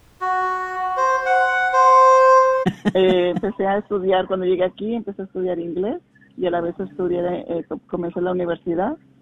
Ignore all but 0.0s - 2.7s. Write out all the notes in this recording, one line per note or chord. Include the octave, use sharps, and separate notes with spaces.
F#4
C5
F#5
C5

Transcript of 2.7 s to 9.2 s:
Eh, empecé a estudiar, cuando llegué aquí, empecé a estudiar inglés y a la vez estudié, eh, comencé la universidad